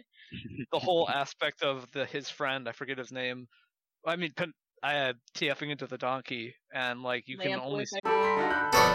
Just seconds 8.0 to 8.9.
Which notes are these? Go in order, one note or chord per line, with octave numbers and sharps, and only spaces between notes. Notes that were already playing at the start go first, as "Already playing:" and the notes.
G3 A4 B5
A#5 C6 B6
D3 D#4 F4 F#4
B5 F#6 G6
B2 F3 B3 A4 C#5 D5